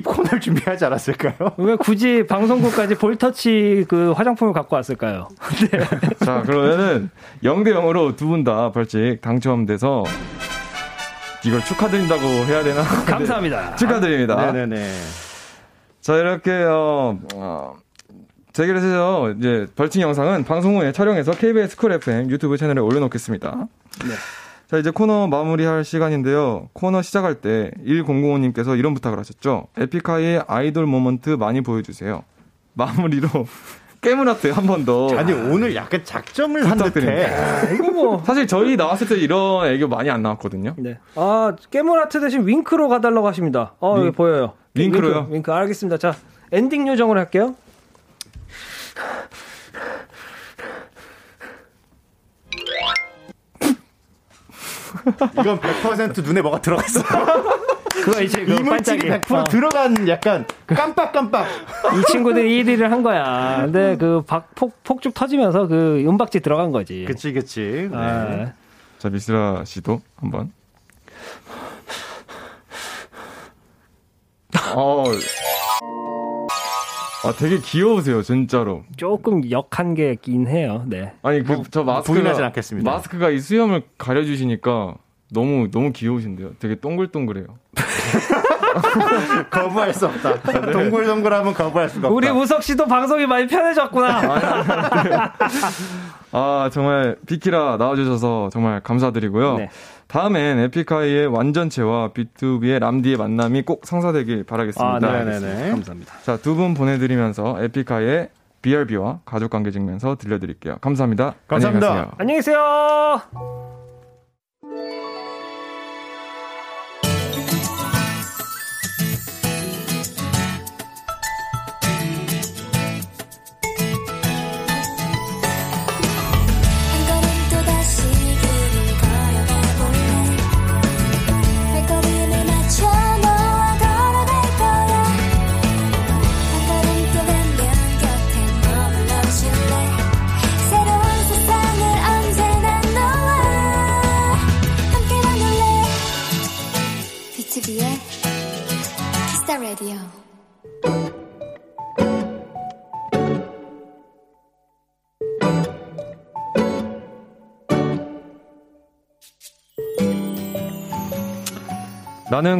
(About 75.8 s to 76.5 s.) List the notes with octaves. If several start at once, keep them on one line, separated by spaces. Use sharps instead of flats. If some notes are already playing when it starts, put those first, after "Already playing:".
Already playing: D3 A#3 A#5 C6
F4
D3 A#5
D3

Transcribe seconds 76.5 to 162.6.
아, 되게 귀여우세요, 진짜로. 조금 역한 게 있긴 해요. 네. 아니, 그, 저 마스크가. 부인하진 않겠습니다. 마스크가 이 수염을 가려주시니까 너무, 너무 귀여우신데요. 되게 동글동글해요. 거부할 수 없다. 동글동글하면 거부할 수가 없다. 우리 우석 씨도 방송이 많이 편해졌구나. 아, 정말 비키라 나와주셔서 정말 감사드리고요. 네. 다음엔 에픽하이의 완전체와 B2B의 람디의 만남이 꼭 성사되길 바라겠습니다. 아, 네네네. 감사합니다. 자, 두분 보내드리면서 에픽하이의 BRB와 가족관계 증명서 들려드릴게요. 감사합니다. 감사합니다. 안녕히 가세요. 안녕히 계세요. 나는